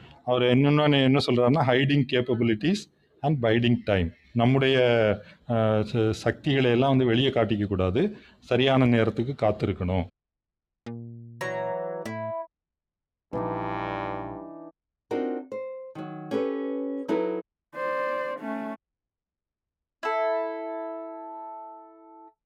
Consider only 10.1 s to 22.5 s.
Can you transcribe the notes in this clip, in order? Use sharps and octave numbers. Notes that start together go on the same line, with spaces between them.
A#2
E3 F#3 A#5
A2 E4
A#1 G2 E3 D4 D#4
C4 D4 D#4 F4 F#4 A#4
C5
D#3 F#3
C#4 G4 A4 B4
F#3 D#4 E4 F#4 A4 B4
C5 D5
A3 C#4
E4 A4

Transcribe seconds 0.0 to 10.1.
அவர் என்னென்ன என்ன சொல்கிறாருன்னா hiding capabilities and biding time நம்முடைய சக்திகளை எல்லாம் வந்து வெளியே காட்டிக்க கூடாது. சரியான நேரத்துக்கு காத்திருக்கணும்.